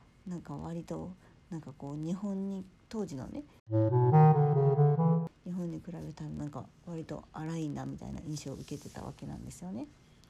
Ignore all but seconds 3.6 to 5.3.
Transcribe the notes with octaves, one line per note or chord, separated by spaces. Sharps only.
A2
B2
D#3
D3
C#3
D3
E3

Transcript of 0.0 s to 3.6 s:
なんか割となんかこう日本に当時のね